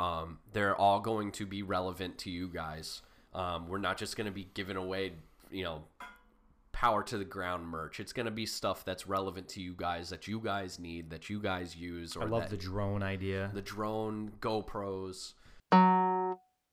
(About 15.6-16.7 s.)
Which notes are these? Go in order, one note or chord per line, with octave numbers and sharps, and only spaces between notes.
F#3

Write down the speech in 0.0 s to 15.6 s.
Um, they're all going to be relevant to you guys. Um, we're not just going to be giving away, you know, power to the ground merch. It's going to be stuff that's relevant to you guys that you guys need, that you guys use, or I love that, the drone idea the drone, GoPros,